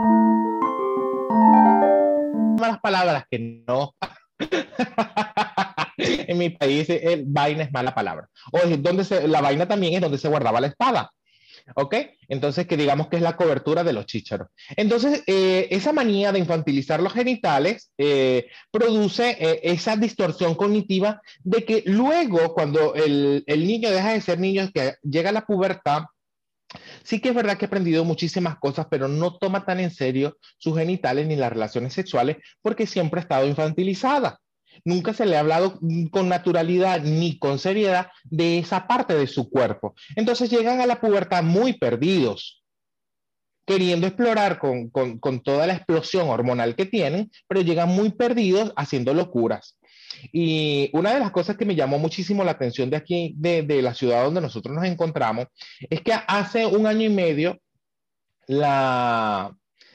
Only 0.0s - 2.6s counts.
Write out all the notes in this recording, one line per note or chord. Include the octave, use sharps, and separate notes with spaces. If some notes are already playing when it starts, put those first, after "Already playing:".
Already playing: A3 A#5
E4
E4
A4
C4 C6
G4
C4
C4
A3 A#5
A5
D4
G5
G4 F5
D4 D5
D4
D4
A3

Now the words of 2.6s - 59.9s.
malas palabras, que no. en mi país el vaina es mala palabra. O donde se, la vaina también es donde se guardaba la espada. ¿Ok? Entonces, que digamos que es la cobertura de los chícharos. Entonces, eh, esa manía de infantilizar los genitales eh, produce eh, esa distorsión cognitiva de que luego, cuando el, el, niño deja de ser niño, que llega a la pubertad, Sí que es verdad que ha aprendido muchísimas cosas, pero no toma tan en serio sus genitales ni las relaciones sexuales porque siempre ha estado infantilizada. Nunca se le ha hablado con naturalidad ni con seriedad de esa parte de su cuerpo. Entonces llegan a la pubertad muy perdidos, queriendo explorar con, toda la explosión hormonal que tienen, pero llegan muy perdidos haciendo locuras. Y una de las cosas que me llamó muchísimo la atención de aquí, de, de la ciudad donde nosotros nos encontramos, es que hace un año y medio la,